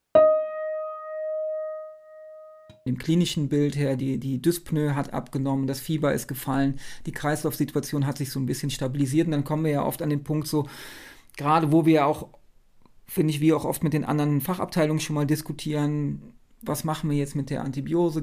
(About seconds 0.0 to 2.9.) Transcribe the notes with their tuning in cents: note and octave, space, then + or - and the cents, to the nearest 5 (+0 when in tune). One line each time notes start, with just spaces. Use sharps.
D#5 +0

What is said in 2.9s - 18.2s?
dem klinischen Bild her, die, die Dyspnoe hat abgenommen, das Fieber ist gefallen, die Kreislaufsituation hat sich so ein bisschen stabilisiert und dann kommen wir ja oft an den Punkt so, gerade wo wir auch, finde ich, wie auch oft mit den anderen Fachabteilungen schon mal diskutieren, was machen wir jetzt mit der Antibiose?